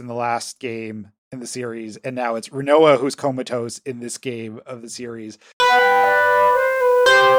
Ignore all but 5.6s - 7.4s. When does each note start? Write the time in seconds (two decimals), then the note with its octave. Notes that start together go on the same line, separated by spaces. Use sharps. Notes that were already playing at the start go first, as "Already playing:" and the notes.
Already playing: B4
5.68 F#5
5.78 G5
6.04 D5
6.54 C5
6.81 B4
7.06 G4 C5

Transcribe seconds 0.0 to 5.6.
in the last game in the series, and now it's Rinoa who's comatose in this game of the series.